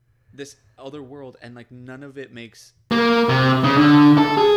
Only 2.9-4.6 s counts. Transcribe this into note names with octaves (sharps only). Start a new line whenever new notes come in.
A#3
C3
C#3
D3
A4
G#4